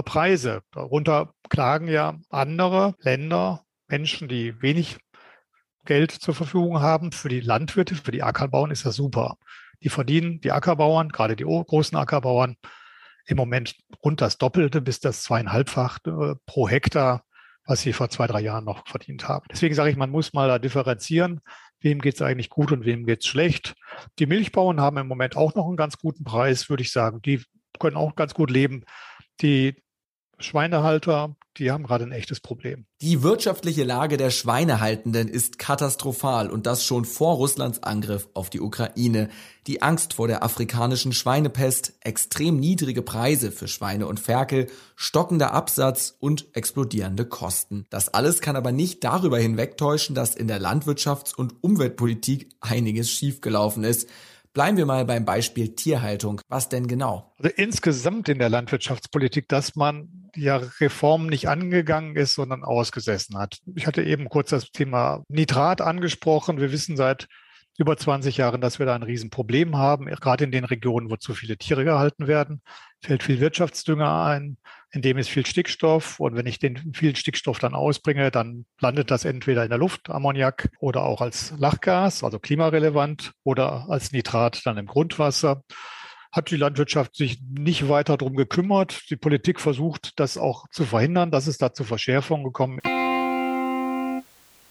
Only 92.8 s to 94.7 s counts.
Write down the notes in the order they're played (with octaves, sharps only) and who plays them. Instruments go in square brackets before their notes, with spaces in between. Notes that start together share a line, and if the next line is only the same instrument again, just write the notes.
[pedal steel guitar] C4 F4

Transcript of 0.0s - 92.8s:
Preise. Darunter klagen ja andere Länder, Menschen, die wenig Geld zur Verfügung haben. Für die Landwirte, für die Ackerbauern ist das super. Die verdienen, die Ackerbauern, gerade die großen Ackerbauern, im Moment rund das Doppelte bis das zweieinhalbfach äh, pro Hektar, was sie vor zwei, drei Jahren noch verdient haben. Deswegen sage ich, man muss mal da differenzieren, wem geht's eigentlich gut und wem geht's schlecht. Die Milchbauern haben im Moment auch noch einen ganz guten Preis, würde ich sagen. Die können auch ganz gut leben. Die Schweinehalter, die haben gerade ein echtes Problem. Die wirtschaftliche Lage der Schweinehaltenden ist katastrophal und das schon vor Russlands Angriff auf die Ukraine. Die Angst vor der afrikanischen Schweinepest, extrem niedrige Preise für Schweine und Ferkel, stockender Absatz und explodierende Kosten. Das alles kann aber nicht darüber hinwegtäuschen, dass in der Landwirtschafts- und Umweltpolitik einiges schiefgelaufen ist. Bleiben wir mal beim Beispiel Tierhaltung. Was denn genau? Also insgesamt in der Landwirtschaftspolitik, dass man ja Reformen nicht angegangen ist, sondern ausgesessen hat. Ich hatte eben kurz das Thema Nitrat angesprochen. Wir wissen seit über 20 Jahren, dass wir da ein Riesenproblem haben. Gerade in den Regionen, wo zu viele Tiere gehalten werden, fällt viel Wirtschaftsdünger ein, in dem ist viel Stickstoff. Und wenn ich den vielen Stickstoff dann ausbringe, dann landet das entweder in der Luft, Ammoniak, oder auch als Lachgas, also klimarelevant, oder als Nitrat dann im Grundwasser hat die Landwirtschaft sich nicht weiter drum gekümmert. Die Politik versucht, das auch zu verhindern, dass es da zu Verschärfungen gekommen